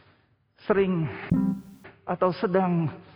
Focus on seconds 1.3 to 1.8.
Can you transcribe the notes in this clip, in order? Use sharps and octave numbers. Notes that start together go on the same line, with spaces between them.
F3 G3 C4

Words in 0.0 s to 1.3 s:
sering